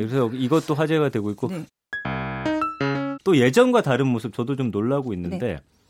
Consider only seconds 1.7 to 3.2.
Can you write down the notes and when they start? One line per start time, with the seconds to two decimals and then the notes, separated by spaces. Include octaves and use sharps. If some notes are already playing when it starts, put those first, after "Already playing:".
1.93 G#6
2.05 C2
2.46 D#4
2.61 E6
2.80 C#3
2.95 C#4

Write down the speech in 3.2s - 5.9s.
또 예전과 다른 모습 저도 좀 놀라고 있는데 네.